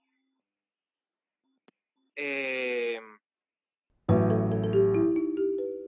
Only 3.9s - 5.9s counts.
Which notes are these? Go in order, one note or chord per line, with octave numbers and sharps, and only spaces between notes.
A1 A2 F#3 B4
A4
A4
A4
G4
E4
D#4
G4
B4